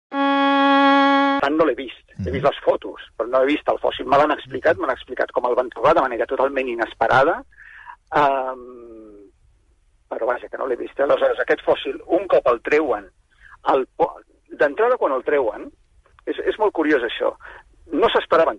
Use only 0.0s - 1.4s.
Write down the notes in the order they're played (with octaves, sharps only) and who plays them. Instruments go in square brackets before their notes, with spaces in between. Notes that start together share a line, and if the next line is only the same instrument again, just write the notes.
[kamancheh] C#4